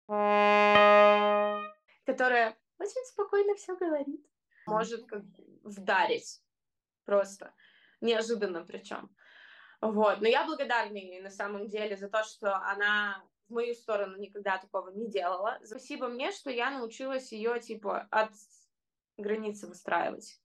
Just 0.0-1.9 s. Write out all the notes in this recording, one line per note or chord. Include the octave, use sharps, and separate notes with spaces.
G#3
D#5